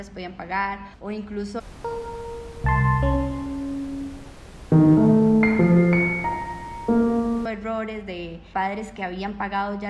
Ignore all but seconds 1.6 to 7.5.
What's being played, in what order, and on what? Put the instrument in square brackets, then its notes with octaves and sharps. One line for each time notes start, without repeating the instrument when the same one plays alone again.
[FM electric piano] A#4
C2 A5 C6
C#4
[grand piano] D#3
A3
C7
F3
C#7
A#5
A#3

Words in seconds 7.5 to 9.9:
errores de padres que habían pagado ya